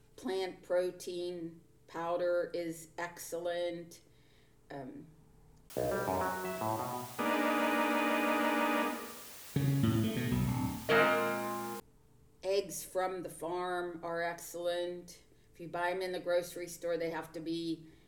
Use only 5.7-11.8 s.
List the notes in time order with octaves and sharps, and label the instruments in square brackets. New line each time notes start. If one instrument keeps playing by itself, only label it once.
[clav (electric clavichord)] B1
G3
F#2
F#3
E5
A2
B2
[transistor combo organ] G#3 A#3 B3 D4 D#4
[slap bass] C#3
A2
A3
B2
B1
D1
[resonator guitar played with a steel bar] A#2 G#3 C4 A#4 D#5